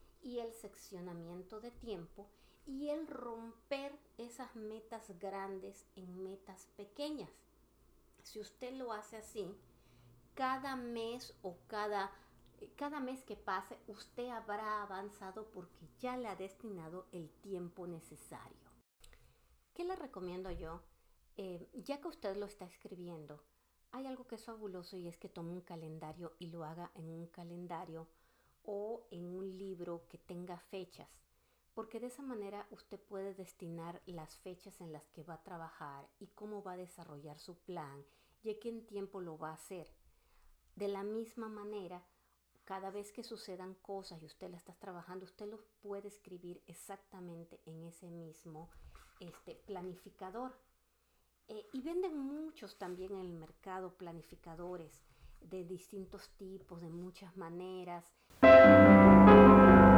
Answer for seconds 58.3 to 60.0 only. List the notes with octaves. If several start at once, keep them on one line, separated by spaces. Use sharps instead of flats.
C4 E5
G2
G3
G1
C4 G#4
C4
G1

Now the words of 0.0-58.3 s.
y el seccionamiento de tiempo y el romper esas metas grandes en metas pequeñas. Si usted lo hace así, cada mes o cada, cada mes que pase, usted habrá avanzado porque ya le ha destinado el tiempo necesario. ¿Qué le recomiendo yo? Eh, ya que usted lo está escribiendo, hay algo que es fabuloso y es que tome un calendario y lo haga en un calendario o en un libro que tenga fechas, porque de esa manera usted puede destinar las fechas en las que va a trabajar y cómo va a desarrollar su plan y a qué tiempo lo va a hacer. De la misma manera, cada vez que sucedan cosas y usted la está trabajando, usted los puede escribir exactamente en ese mismo este, planificador eh, y venden muchos también en el mercado planificadores de distintos tipos, de muchas maneras.